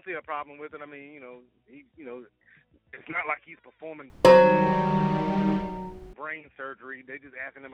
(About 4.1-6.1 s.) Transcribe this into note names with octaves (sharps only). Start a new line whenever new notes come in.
D#3 F#3 G3 C5